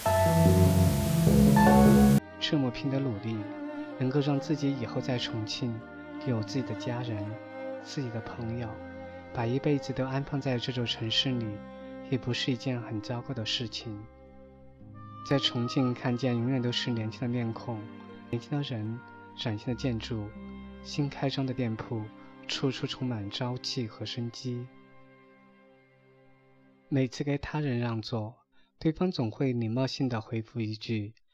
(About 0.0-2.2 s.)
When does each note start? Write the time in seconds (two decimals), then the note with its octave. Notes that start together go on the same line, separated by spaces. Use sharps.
0.06 F#2 E5 A5
0.26 E3
0.46 F#2
0.66 C#3
0.86 C#2
1.06 E3
1.26 C#2
1.47 C#3
1.56 A5
1.66 C#2 C#5 F#5
1.86 C#2